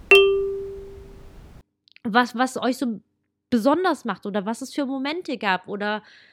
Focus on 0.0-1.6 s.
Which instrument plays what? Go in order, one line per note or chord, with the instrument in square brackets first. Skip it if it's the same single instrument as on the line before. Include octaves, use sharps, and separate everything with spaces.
[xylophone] G4 G7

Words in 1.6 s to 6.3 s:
was, was euch so besonders macht oder was es für Momente gab oder